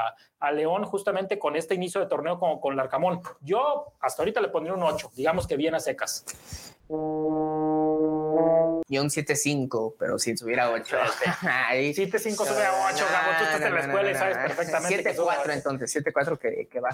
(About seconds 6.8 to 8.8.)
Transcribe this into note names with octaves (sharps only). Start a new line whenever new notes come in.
D#3
D#3
D#3
E3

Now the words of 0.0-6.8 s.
a, León justamente con este inicio de torneo con, con Larcamón. Yo hasta ahorita le pondría un 8, digamos que bien a secas.